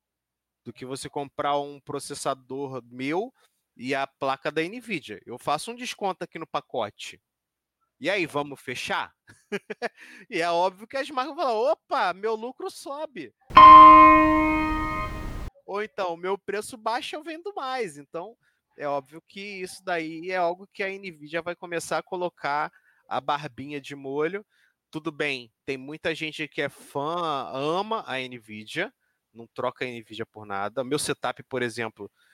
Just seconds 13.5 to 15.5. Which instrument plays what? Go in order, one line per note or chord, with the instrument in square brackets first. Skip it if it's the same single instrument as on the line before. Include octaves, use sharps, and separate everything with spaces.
[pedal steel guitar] D#4 C6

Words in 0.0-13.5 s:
do que você comprar um processador meu e a placa da Nvidia. Eu faço um desconto aqui no pacote. E aí, vamos fechar? e é óbvio que as marcas vão falar: opa, meu lucro sobe.